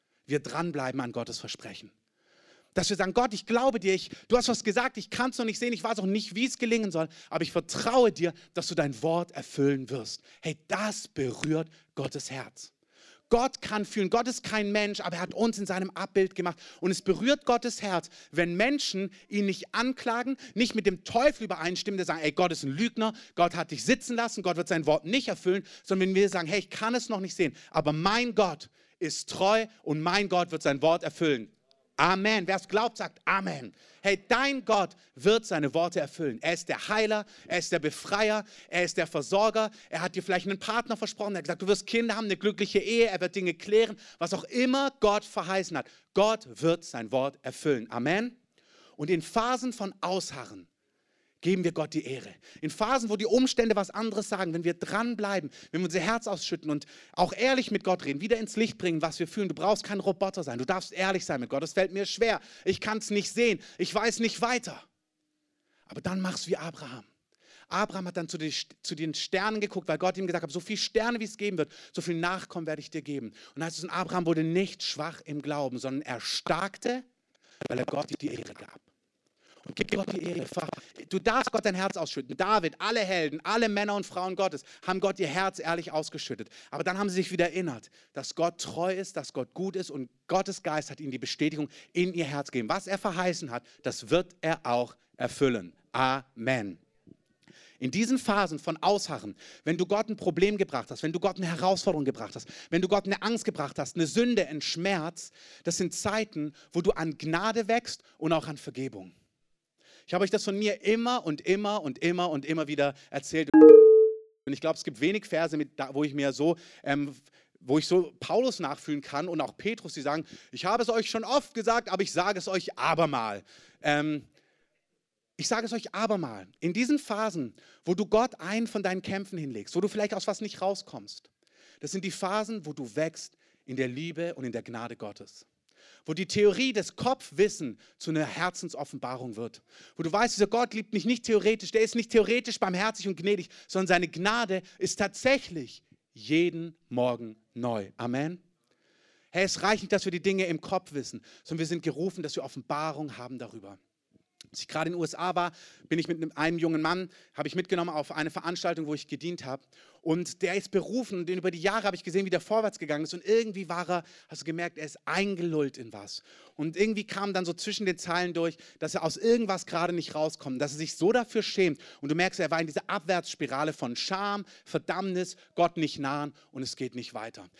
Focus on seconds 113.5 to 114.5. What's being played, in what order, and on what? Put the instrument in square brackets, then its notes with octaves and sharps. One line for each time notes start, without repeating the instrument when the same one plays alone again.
[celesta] D#4
A#4
A4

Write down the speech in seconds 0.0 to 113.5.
wir dranbleiben an Gottes Versprechen. Dass wir sagen, Gott, ich glaube dir, ich, du hast was gesagt, ich kann es noch nicht sehen, ich weiß auch nicht, wie es gelingen soll, aber ich vertraue dir, dass du dein Wort erfüllen wirst. Hey, das berührt Gottes Herz. Gott kann fühlen. Gott ist kein Mensch, aber er hat uns in seinem Abbild gemacht. Und es berührt Gottes Herz, wenn Menschen ihn nicht anklagen, nicht mit dem Teufel übereinstimmen, der sagen, ey, Gott ist ein Lügner, Gott hat dich sitzen lassen, Gott wird sein Wort nicht erfüllen, sondern wenn wir sagen, hey, ich kann es noch nicht sehen, aber mein Gott ist treu und mein Gott wird sein Wort erfüllen. Amen. Wer es glaubt, sagt Amen. Hey, dein Gott wird seine Worte erfüllen. Er ist der Heiler, er ist der Befreier, er ist der Versorger. Er hat dir vielleicht einen Partner versprochen. Er hat gesagt, du wirst Kinder haben, eine glückliche Ehe. Er wird Dinge klären, was auch immer Gott verheißen hat. Gott wird sein Wort erfüllen. Amen. Und in Phasen von Ausharren geben wir Gott die Ehre. In Phasen, wo die Umstände was anderes sagen, wenn wir dranbleiben, wenn wir unser Herz ausschütten und auch ehrlich mit Gott reden, wieder ins Licht bringen, was wir fühlen. Du brauchst kein Roboter sein, du darfst ehrlich sein mit Gott. Das fällt mir schwer. Ich kann es nicht sehen. Ich weiß nicht weiter. Aber dann machst du wie Abraham. Abraham hat dann zu, den Sternen geguckt, weil Gott ihm gesagt hat, so viele Sterne, wie es geben wird, so viel Nachkommen werde ich dir geben. Und heißt es, Abraham wurde nicht schwach im Glauben, sondern er starkte, weil er Gott die Ehre gab. Und gib Gott die Ehre. Du darfst Gott dein Herz ausschütten. David, alle Helden, alle Männer und Frauen Gottes haben Gott ihr Herz ehrlich ausgeschüttet. Aber dann haben sie sich wieder erinnert, dass Gott treu ist, dass Gott gut ist und Gottes Geist hat ihnen die Bestätigung in ihr Herz gegeben. Was er verheißen hat, das wird er auch erfüllen. Amen. In diesen Phasen von Ausharren, wenn du Gott ein Problem gebracht hast, wenn du Gott eine Herausforderung gebracht hast, wenn du Gott eine Angst gebracht hast, eine Sünde, einen Schmerz, das sind Zeiten, wo du an Gnade wächst und auch an Vergebung. Ich habe euch das von mir immer und immer und immer und immer wieder erzählt.